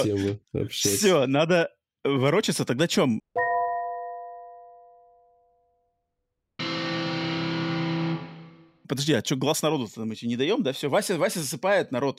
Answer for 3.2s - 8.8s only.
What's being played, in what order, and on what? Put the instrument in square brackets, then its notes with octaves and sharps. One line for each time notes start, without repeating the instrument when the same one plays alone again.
[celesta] B4 F5 B5 A#6
[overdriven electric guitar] E3 C4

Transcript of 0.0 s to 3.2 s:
тему общаться. Все, надо ворочаться. Тогда чем?